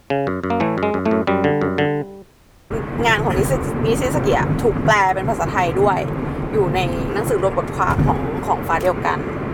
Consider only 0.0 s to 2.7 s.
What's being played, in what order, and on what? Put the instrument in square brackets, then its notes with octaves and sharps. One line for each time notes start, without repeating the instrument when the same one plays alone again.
[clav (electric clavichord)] C#3
F#2
F#2
A#3
A2 E3 A3
F#2
G#3
F#2
A2 A3
F#2
F#2 G3
D3
F#2
D3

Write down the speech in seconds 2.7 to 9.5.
งานของนิชินิชิซากิถูกแปลเป็นภาษาไทยด้วยอยู่ในหนังสือรวมบทความของของฟ้าเดียวกัน